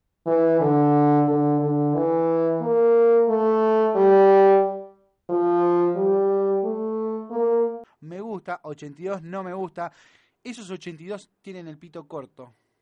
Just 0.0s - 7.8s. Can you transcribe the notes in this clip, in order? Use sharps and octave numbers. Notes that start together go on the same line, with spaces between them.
E3
D3
D3
D3
E3
A#3
A3
G3
F3
G3
A3
A#3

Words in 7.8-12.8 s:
me gusta, 82 no me gusta. Esos 82 tienen el pito corto.